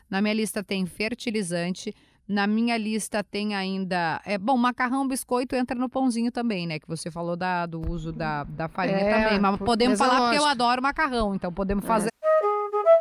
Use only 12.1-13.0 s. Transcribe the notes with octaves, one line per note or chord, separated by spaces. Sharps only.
D#5
G#4
G#4
E5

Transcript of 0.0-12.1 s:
Na minha lista tem fertilizante. Na minha lista tem ainda. É, bom, macarrão, biscoito entra no pãozinho também, né? Que você falou da, do uso da, da farinha é, também. Mas podemos falar porque eu adoro macarrão, então podemos é, fazer.